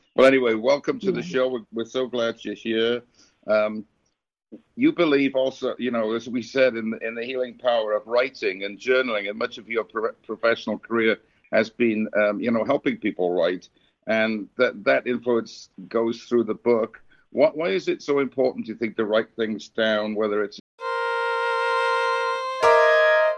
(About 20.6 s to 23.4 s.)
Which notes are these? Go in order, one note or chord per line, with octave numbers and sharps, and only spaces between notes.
A#4 C5
A#4 D#5 E5 D6 G#6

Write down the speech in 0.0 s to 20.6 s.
well, anyway, welcome to the show. We're, we're so glad you're here. Um, you believe also, you know, as we said in in the healing power of writing and journaling, and much of your pro- professional career has been, um, you know, helping people write, and that that influence goes through the book. What, why is it so important, do you think, to write things down, whether it's